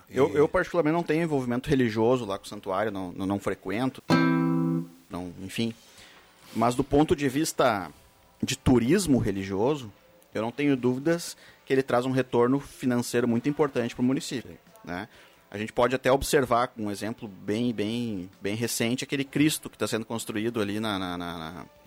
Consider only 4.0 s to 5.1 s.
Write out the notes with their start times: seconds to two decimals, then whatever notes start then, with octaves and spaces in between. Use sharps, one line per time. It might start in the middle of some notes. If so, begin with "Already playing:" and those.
4.10 E3 C4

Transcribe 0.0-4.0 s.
Eu, eu, particularmente, não tenho envolvimento religioso lá com o santuário, não, não, não frequento,